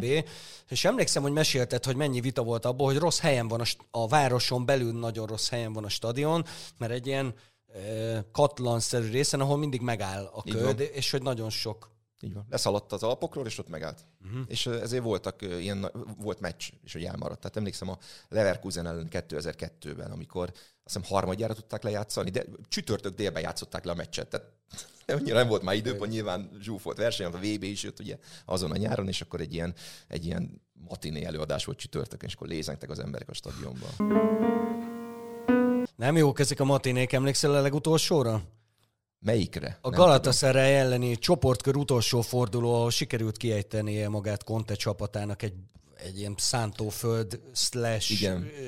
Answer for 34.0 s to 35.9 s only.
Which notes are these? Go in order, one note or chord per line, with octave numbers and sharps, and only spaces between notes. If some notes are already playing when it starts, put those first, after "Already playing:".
Already playing: G#3
G#3
A3
A#3
B3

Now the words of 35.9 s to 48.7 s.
Nem jó ezek a matinék, emlékszel a legutolsóra? Melyikre? A Galatasaray elleni csoportkör utolsó forduló, ahol sikerült kiejtenie magát Conte csapatának egy, egy ilyen szántóföld slash igen,